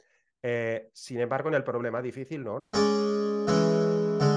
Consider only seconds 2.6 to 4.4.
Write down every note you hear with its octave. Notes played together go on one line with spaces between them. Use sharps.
G#3 C#4 G#4 D5
E3 G#3 C#4
D3 G#3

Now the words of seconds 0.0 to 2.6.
Eh, sin embargo, en el problema difícil, ¿no?